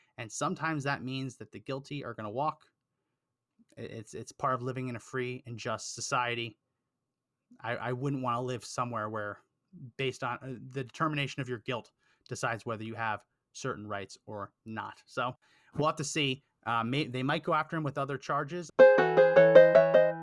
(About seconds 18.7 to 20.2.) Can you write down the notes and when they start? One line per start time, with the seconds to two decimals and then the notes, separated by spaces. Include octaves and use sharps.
18.79 G#4 C5
18.98 E3 F#4 A4
19.17 G#4 C5
19.36 E3 A4 C#5
19.55 C5 D#5
19.75 E3 C#5 E5
19.94 C5 D#5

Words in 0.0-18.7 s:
And sometimes that means that the guilty are going to walk. It's it's part of living in a free and just society. I, I wouldn't want to live somewhere where, based on uh, the determination of your guilt, decides whether you have certain rights or not. So we'll have to see. Uh, may, they might go after him with other charges.